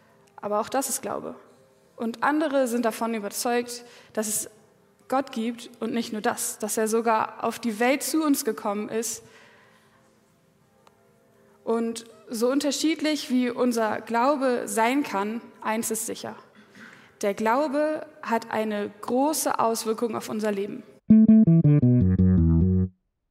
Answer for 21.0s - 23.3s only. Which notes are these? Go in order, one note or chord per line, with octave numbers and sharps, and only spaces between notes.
A3
A3
E3
D3
B2
F#2
F#2
E2
F#2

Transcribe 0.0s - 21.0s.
aber auch das ist Glaube. Und andere sind davon überzeugt, dass es Gott gibt und nicht nur das, dass er sogar auf die Welt zu uns gekommen ist. Und so unterschiedlich wie unser Glaube sein kann, eins ist sicher. Der Glaube hat eine große Auswirkung auf unser Leben.